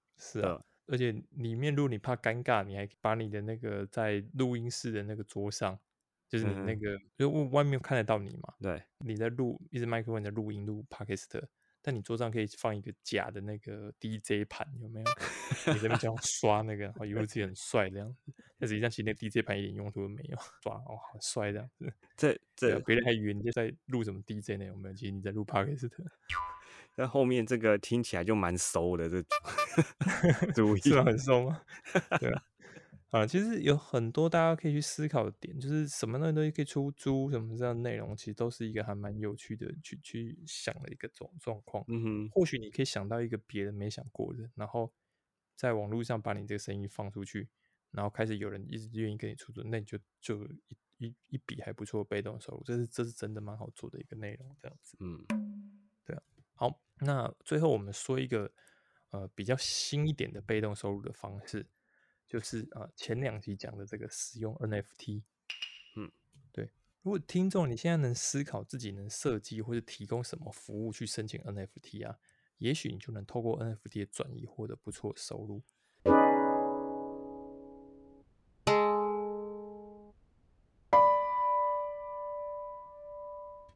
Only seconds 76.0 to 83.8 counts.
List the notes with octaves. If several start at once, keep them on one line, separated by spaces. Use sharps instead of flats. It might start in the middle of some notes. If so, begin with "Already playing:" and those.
C#4 D#4 G#4 B4 D5
G#3 A4
D5 B5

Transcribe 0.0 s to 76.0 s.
是啊，而且里面如果你怕尴尬，你还把你的那个在录音室的那个桌上，就是你那个，因为外面看得到你嘛，对，你在录一直麦克风在录音录 podcast，但你桌上可以放一个假的那个 DJ 盘，有没有？你这边这样刷那个，然后以为自己很帅这样子，但实际上其实那 DJ 盘一点用途都没有，刷哦好帅这样子， 这这别人还以为你在录什么 DJ 呢，有没有？其实你在录 podcast，那 后面这个听起来就蛮熟的，这主意是吧？很熟吗？对啊。啊，其实有很多大家可以去思考的点，就是什么东西可以出租，什么这样的内容，其实都是一个还蛮有趣的去去想的一个状状况。嗯哼，或许你可以想到一个别人没想过的，然后在网络上把你这个声音放出去，然后开始有人一直愿意跟你出租，那你就就一一一笔还不错的被动收入，这是这是真的蛮好做的一个内容，这样子。嗯对啊好，那最后我们说一个呃比较新一点的被动收入的方式，就是呃前两集讲的这个使用 NFT。嗯，对。如果听众你现在能思考自己能设计或者提供什么服务去申请 NFT 啊，也许你就能透过 NFT 的转移获得不错的收入。